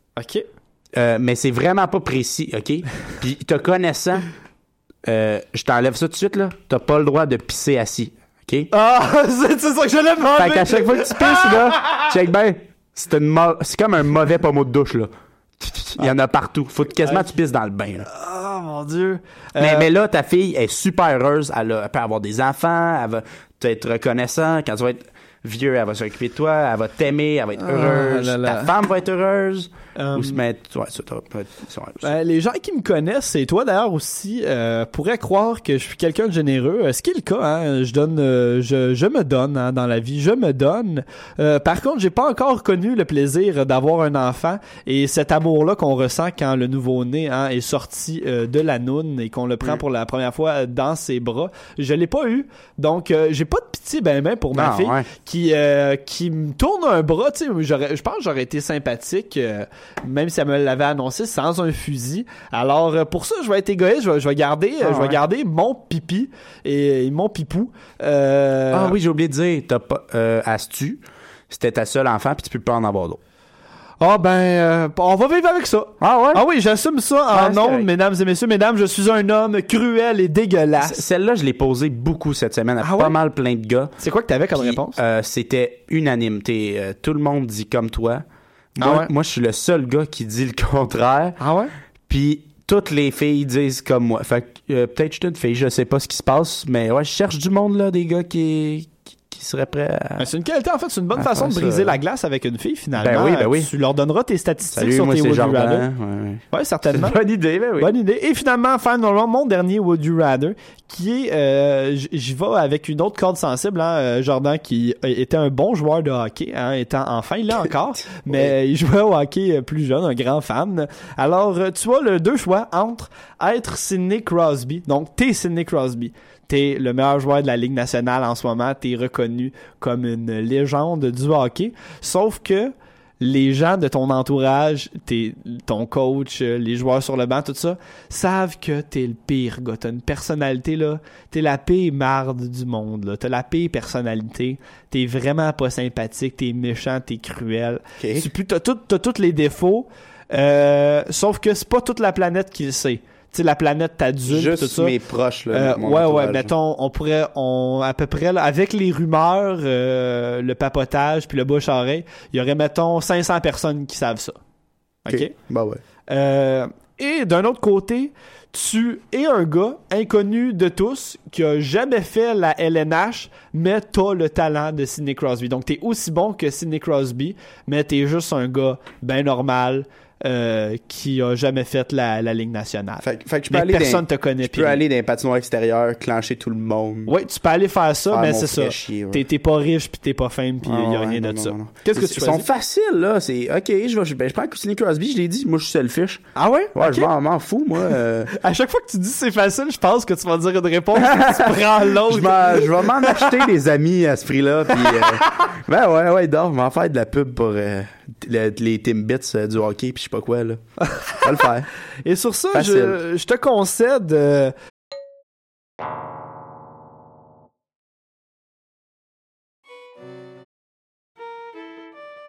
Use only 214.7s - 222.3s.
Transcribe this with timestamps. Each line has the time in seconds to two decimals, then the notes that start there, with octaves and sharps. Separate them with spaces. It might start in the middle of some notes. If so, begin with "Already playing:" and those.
214.92 C#5
215.79 D#2 G#2 B2 D3
219.65 B4 C#6
219.95 C3 F#3 D5
221.17 A#4
221.54 E4 A4
221.93 D5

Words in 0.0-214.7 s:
Ok. Euh, mais c'est vraiment pas précis, ok? Puis te connaissant, euh, je t'enlève ça tout de suite là. T'as pas le droit de pisser assis, ok? Ah, c'est c'est ça que j'allais demander. Fait qu'à chaque fois que tu pisses, là, check ben, c'est une c'est comme un mauvais pommeau de douche, là. Il y en a partout. Faut que quasiment tu pisses dans le bain, là. Oh mon dieu. Mais, Euh, mais là, ta fille est super heureuse. Elle, a- elle peut avoir des enfants. Elle va être reconnaissant. Quand tu vas être vieux, elle va s'occuper de toi. Elle va t'aimer. Elle va être Ah, heureuse. là, là. Ta femme va être heureuse. Um, Ou se mettre... Ouais, ça, ça, ça. Ben, les gens qui me connaissent, et toi d'ailleurs aussi, euh, pourraient croire que je suis quelqu'un de généreux. Euh, Ce qui est le cas, hein, je donne, euh, je, je me donne hein, dans la vie, je me donne. Euh, par contre, j'ai pas encore connu le plaisir d'avoir un enfant et cet amour-là qu'on ressent quand le nouveau-né hein, est sorti de la noune et qu'on le prend Mm. pour la première fois dans ses bras. Je l'ai pas eu, donc euh, j'ai pas de pitié ben ben pour ma Non, fille ouais. Qui euh, qui me tourne un bras, tu sais, j'aurais je pense que j'aurais été sympathique euh, même si elle me l'avait annoncé sans un fusil. Alors euh, pour ça, je vais être égoïste, je vais, je vais garder Ah, je vais ouais. garder mon pipi et, et mon pipou. Euh, Ah oui, j'ai oublié de dire. T'as pas... Euh, Astu, c'était ta seule enfant, puis tu peux pas en avoir d'autres. Ah ben euh, on va vivre avec ça. Ah ouais? Ah oui, j'assume ça Ah, en ondes, correct. mesdames et messieurs, mesdames, je suis un homme cruel et C- dégueulasse. Celle-là, je l'ai posée beaucoup cette semaine à Ah pas ouais? mal plein de gars. C'est quoi que t'avais comme Puis, réponse? euh, c'était unanime. T'es, euh, tout le monde dit comme toi. Moi, Ah ouais? moi, je suis le seul gars qui dit le contraire. Ah ouais? Puis toutes les filles disent comme moi. Fait que euh, peut-être je suis une fille, je sais pas ce qui se passe, mais ouais, je cherche du monde là, des gars qui qui, qui seraient prêts à. Ben, c'est une qualité, en fait, c'est une bonne façon de briser là. la glace avec une fille, finalement. Ben oui, ben oui. Tu leur donneras tes statistiques Salut, sur moi tes c'est Would You. Rather. Ouais, ouais. Ouais, C'est certainement. une bonne idée, ben oui. Bonne idée. Et finalement, final round, mon dernier Would You Rather, qui est, euh, j'y vais avec une autre corde sensible, hein, euh, Jordan, qui était un bon joueur de hockey, hein, étant enfant, il l'a encore, mais il jouait au hockey euh, plus jeune, un grand fan. Alors, euh, tu as le deux choix entre être Sidney Crosby, donc t'es Sidney Crosby, t'es le meilleur joueur de la Ligue nationale en ce moment, t'es reconnu comme une légende du hockey, sauf que les gens de ton entourage, tes, ton coach, les joueurs sur le banc, tout ça, savent que t'es le pire gars. T'as une personnalité, là. T'es la pire marde du monde, là. T'as la pire personnalité. T'es vraiment pas sympathique. T'es méchant, t'es cruel. Tu t'as tous les défauts. euh, sauf que c'est pas toute la planète qui le sait. Tu sais, la planète t'adulte, Juste tout ça. mes proches, là, Euh, ouais, ouais, mettons, on pourrait, on, à peu près, là, avec les rumeurs, euh, le papotage, puis le bouche-oreille, il y aurait, mettons, 500 personnes qui savent ça. OK? Ok? Bah ouais. Euh, et d'un autre côté, tu es un gars inconnu de tous qui a jamais fait la LNH, mais t'as le talent de Sidney Crosby. Donc t'es aussi bon que Sidney Crosby, mais t'es juste un gars ben normal euh, qui a jamais fait la, la Ligue nationale. Fait, fait que je peux Mais aller personne te connaît. Puis peux aller dans les patinoires extérieurs, clencher tout le monde. oui, tu peux aller faire ça, Ah, mais c'est ça. ouais. T'es pas riche, puis t'es pas fame, puis il y a Ah, rien de non, ça. Qu'est-ce que Ils tu sont choisis? faciles, là. C'est, ok, je vais, ben, je prends Sidney Crosby, je l'ai dit. Moi, je suis selfish. Ah ouais? Ouais, Ok. je m'en, fous, moi. euh, À chaque fois que tu dis c'est facile, je pense que tu vas dire une réponse, tu prends l'autre. je, je vais m'en acheter des amis à ce prix-là. Puis, euh, ben ouais, ouais, d'or, je vais m'en faire de la pub pour euh, le- les Timbits du hockey, puis je sais pas quoi, là. Vais le faire. Et sur ça, je, je te concède euh,